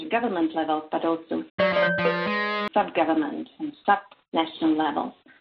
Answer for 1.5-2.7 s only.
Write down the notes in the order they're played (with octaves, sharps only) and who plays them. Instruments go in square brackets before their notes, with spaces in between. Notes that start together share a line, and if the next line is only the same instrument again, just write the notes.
[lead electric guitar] F#3 [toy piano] D5
[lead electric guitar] F3 [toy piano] D5
[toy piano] C#5
[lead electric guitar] F3
[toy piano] B4
[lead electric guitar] G#3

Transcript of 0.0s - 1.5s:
to government levels, but also